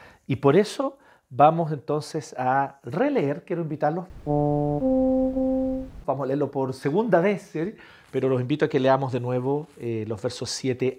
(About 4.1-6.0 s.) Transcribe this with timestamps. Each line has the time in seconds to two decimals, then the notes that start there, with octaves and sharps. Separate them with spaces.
4.27 D3
4.81 C4
5.35 C4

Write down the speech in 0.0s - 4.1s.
Y por eso Vamos entonces a releer, quiero invitarlos,